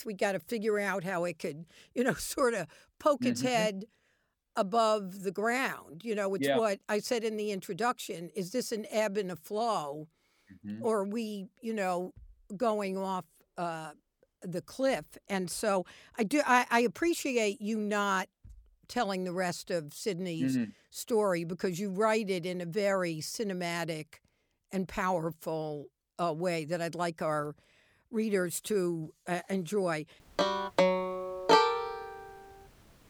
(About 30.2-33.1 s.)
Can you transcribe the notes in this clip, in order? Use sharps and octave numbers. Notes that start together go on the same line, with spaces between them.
G3 F#4
F#3
G4 A4 A#4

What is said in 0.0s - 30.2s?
we got to figure out how it could you know sort of poke its mm-hmm. head above the ground you know it's yeah. what i said in the introduction is this an ebb and a flow mm-hmm. or are we you know going off uh, the cliff. And so I do I, I appreciate you not telling the rest of Sydney's mm-hmm. story because you write it in a very cinematic and powerful uh, way that I'd like our readers to uh, enjoy.